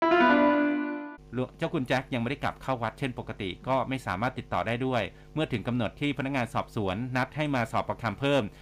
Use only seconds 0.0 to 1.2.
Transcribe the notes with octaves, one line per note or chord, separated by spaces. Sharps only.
E4
F4
B3
D4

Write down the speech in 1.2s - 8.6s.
เจ้าคุณแจ็คยังไม่ได้กลับเข้าวัดเช่นปกติ ก็ไม่สามารถติดต่อได้ด้วยเมื่อถึงกำหนดที่พนักงานสอบสวน นัดให้มาสอบประคำเพิ่ม